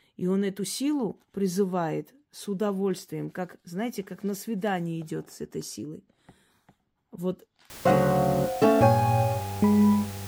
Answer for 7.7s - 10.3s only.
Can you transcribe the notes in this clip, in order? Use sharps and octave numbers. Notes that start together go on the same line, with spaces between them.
D2 C#3 F#3 C5 F5 F#5
A3 C#4 A4
G2 A#2 C#5 G5 G#5
G#3 B5